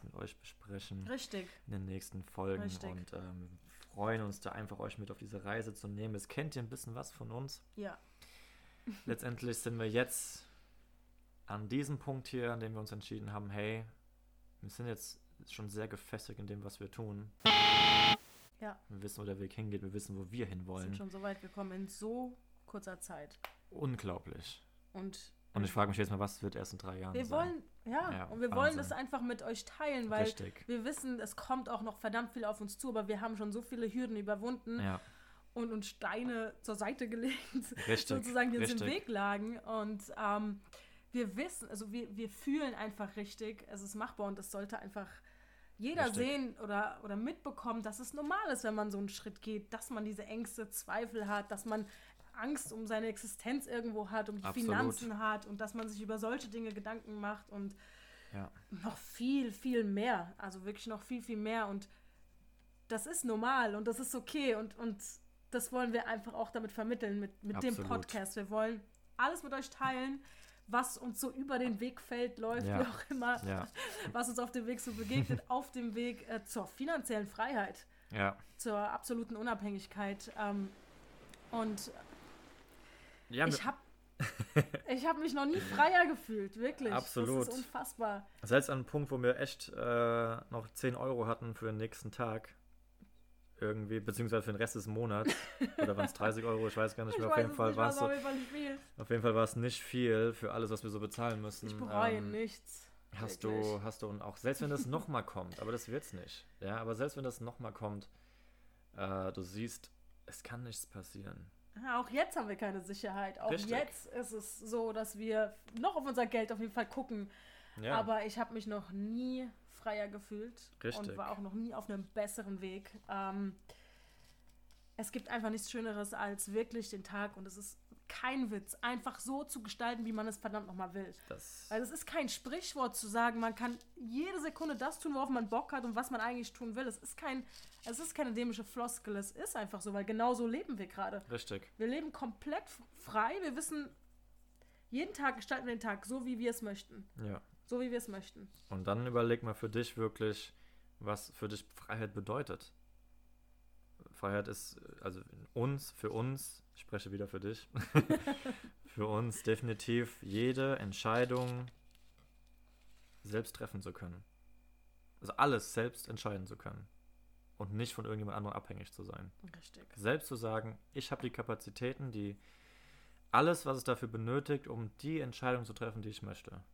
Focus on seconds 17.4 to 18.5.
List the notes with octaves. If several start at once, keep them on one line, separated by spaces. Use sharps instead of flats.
A3 G#4